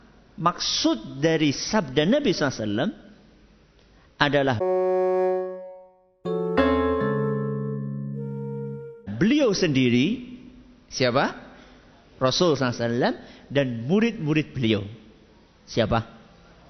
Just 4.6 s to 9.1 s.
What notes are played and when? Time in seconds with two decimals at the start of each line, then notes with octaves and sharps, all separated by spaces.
4.61 F#3
6.25 F3 F#4 A4 C#5
6.57 D#2 C4 C#4 E5 G#6
7.01 C#3 G#3 A6
8.15 A#4